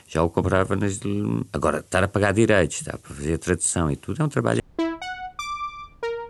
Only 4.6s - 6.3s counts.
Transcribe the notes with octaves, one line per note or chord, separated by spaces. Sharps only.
E4
F#5
D6
A#4